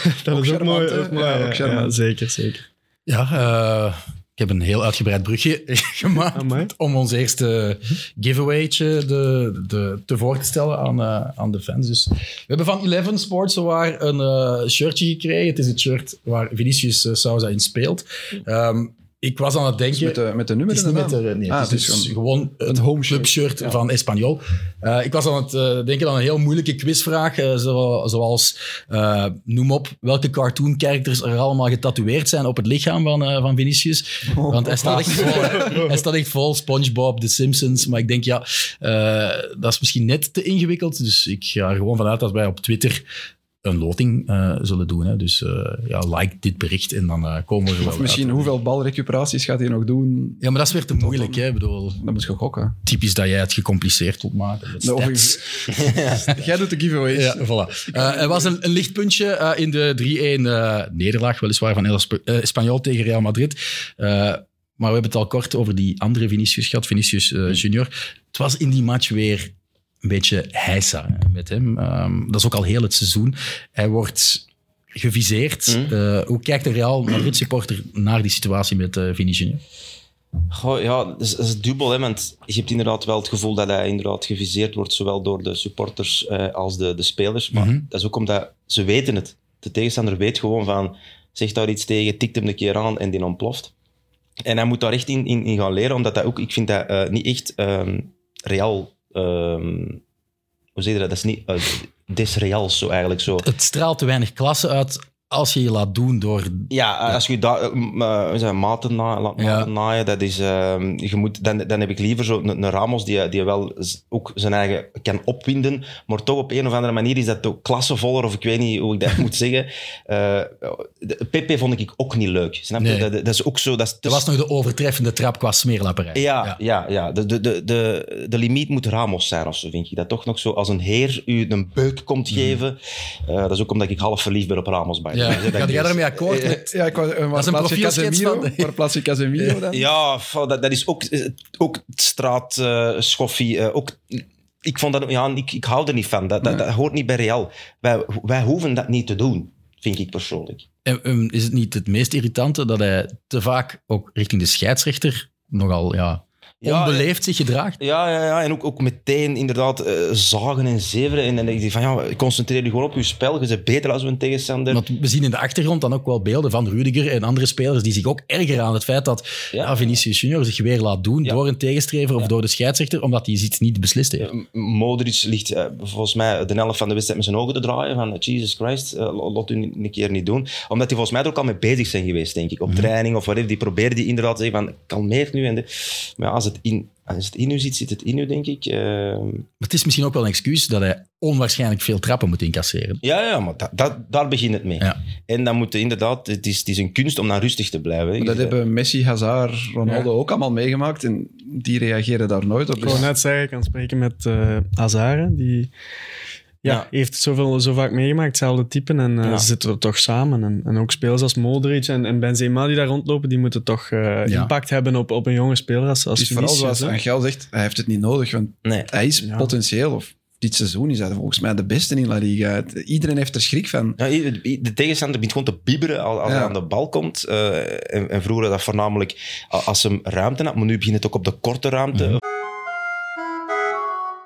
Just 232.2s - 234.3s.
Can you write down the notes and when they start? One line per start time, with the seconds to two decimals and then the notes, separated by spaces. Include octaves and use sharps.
232.23 G#4 F#5
232.43 C6
232.66 F5
233.17 E4
233.48 G#4 E5 F#5
233.73 F#4